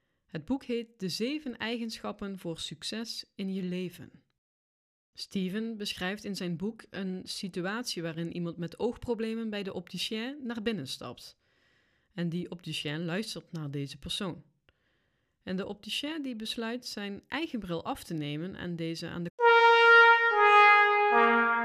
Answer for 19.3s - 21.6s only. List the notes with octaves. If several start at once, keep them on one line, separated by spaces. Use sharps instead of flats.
A#4
G#4
A#3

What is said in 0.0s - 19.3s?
Het boek heet De zeven eigenschappen voor succes in je leven. Steven beschrijft in zijn boek een situatie waarin iemand met oogproblemen bij de opticien naar binnen stapt. En die opticien luistert naar deze persoon. En de opticien die besluit zijn eigen bril af te nemen en deze aan de